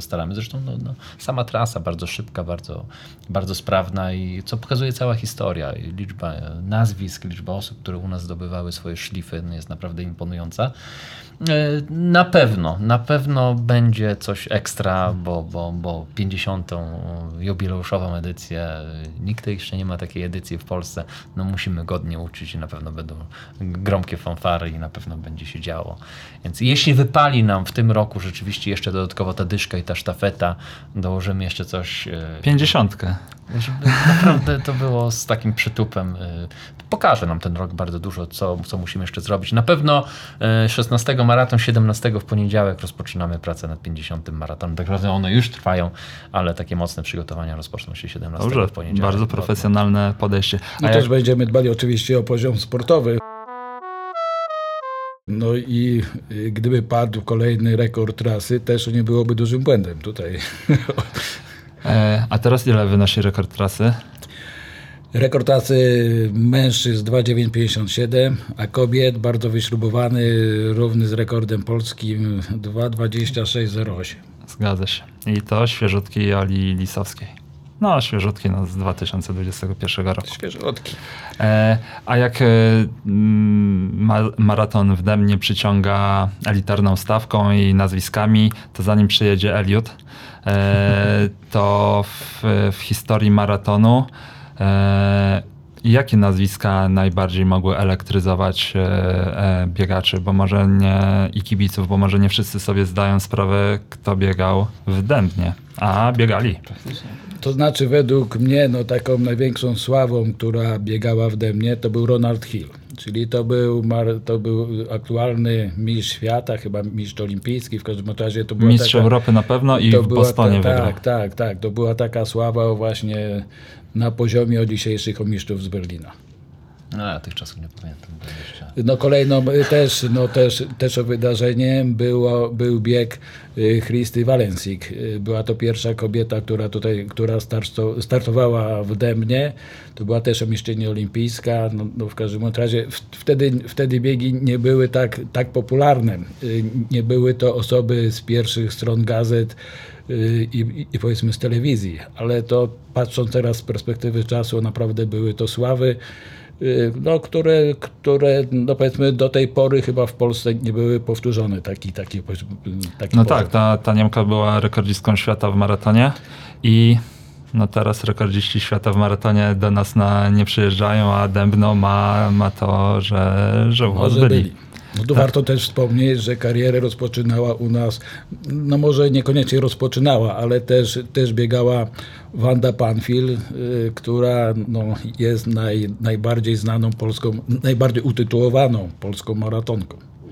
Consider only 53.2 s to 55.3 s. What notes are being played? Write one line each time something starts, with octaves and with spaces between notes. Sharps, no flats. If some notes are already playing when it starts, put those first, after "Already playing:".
Already playing: A3
B3
F#4
E5
D#5
C5